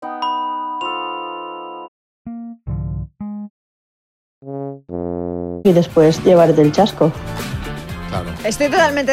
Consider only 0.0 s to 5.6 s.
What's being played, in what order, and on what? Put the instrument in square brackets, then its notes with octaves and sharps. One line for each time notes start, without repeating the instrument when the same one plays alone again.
[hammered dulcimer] B3 D#4 G5
[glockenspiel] B5
[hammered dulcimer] F3 A4 [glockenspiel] F7
[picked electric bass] A#3
C2 G#2 D3 F3
G#3
[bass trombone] C#3
F2